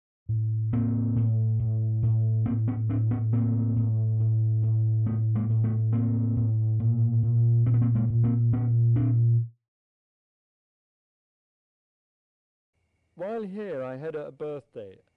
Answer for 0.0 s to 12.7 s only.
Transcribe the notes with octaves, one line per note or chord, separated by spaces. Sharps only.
A2
A2 A#3 C4
A2
A2
A2
A2 A#3 C4
B3 C#4
A2 C4 D4
B3 C#4
A2 A#3 C4
A2
A2
A2
A2 A3 B3
G#3 A#3
A2
A3 B3
A2 A#3 C4
A2
A#2
A#2
A#2 C4
B3
A#3 C4
G#3 A#3
A#2
A#3 C4
A#2 B3 C#4
A#2 C4 D4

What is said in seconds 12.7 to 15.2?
while here, I had a, a birthday,